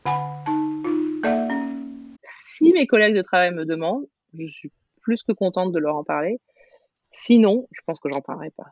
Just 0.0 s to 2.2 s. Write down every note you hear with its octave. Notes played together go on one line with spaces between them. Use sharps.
D3 F#5 G#5 B5
D#4 A5
D#4 F4
A#3 A4 D5 E5 F#5
C#4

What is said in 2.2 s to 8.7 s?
Si mes collègues de travail me demandent, je suis plus que contente de leur en parler. Sinon, je pense que j'en parlerai pas.